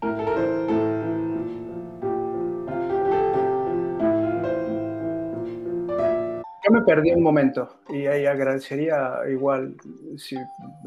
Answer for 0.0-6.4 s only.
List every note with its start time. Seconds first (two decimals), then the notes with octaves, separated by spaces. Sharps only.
0.02 A2 A#4
0.19 A4
0.27 A#4
0.36 E3 C5
0.68 A2 A4
1.02 E3
1.35 A#2
1.69 F3
2.02 A#2 G4
2.34 F3
2.67 C3 F4
2.90 G4
3.01 F3 G4
3.11 A4
3.33 C3 G4
3.67 F3
3.99 A2 E4
4.23 F4
4.34 E3
4.44 C5
4.66 A2
5.00 E3
5.33 A#2
5.66 F3
5.89 D5
5.98 A#2 E5